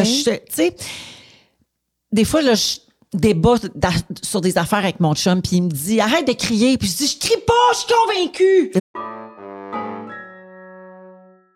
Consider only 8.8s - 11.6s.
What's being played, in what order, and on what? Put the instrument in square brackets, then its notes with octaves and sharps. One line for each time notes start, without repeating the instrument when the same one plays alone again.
[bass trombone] A2 [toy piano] F4 D6 [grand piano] D5 D#6
[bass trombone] G2
[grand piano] A2 A4 B6 [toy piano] C5 G#5 D#6
[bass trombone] F#3 [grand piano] E6 G#6 A#6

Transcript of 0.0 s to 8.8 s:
Je- Tu sais, des fois, là, je débat sur des affaires avec mon chum, puis il me dit arrête de crier. Puis je dis je crie pas, je suis convaincue.